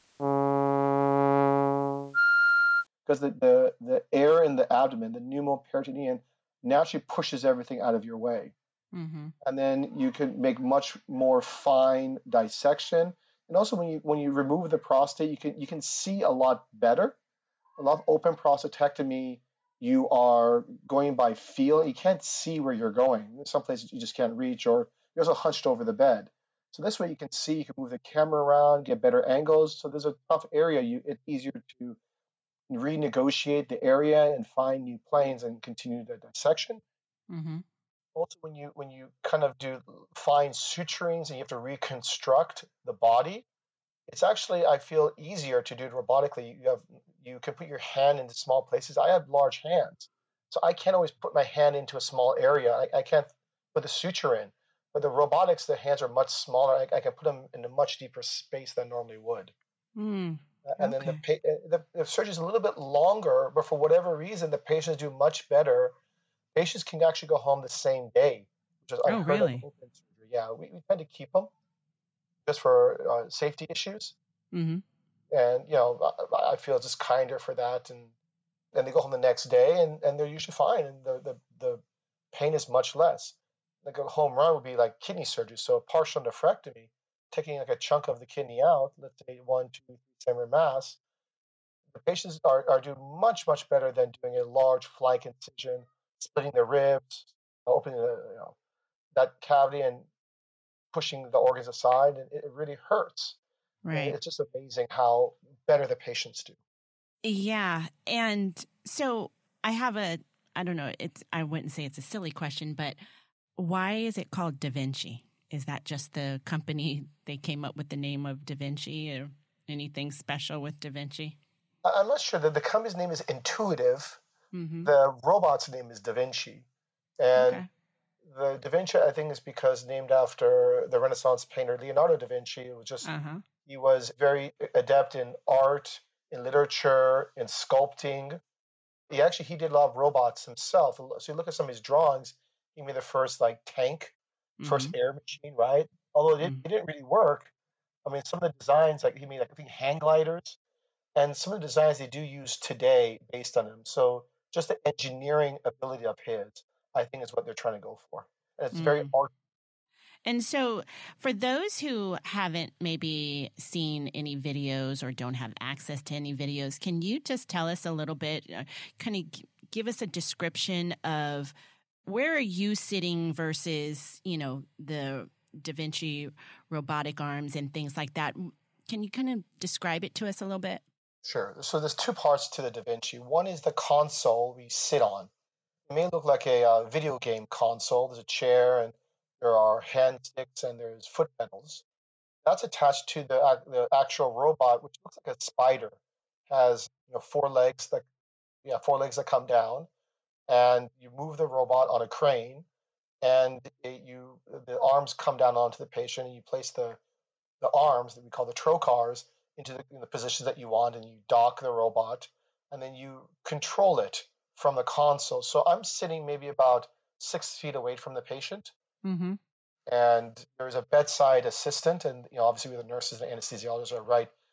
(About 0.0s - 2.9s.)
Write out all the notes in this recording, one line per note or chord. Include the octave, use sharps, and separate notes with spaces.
C#3
F6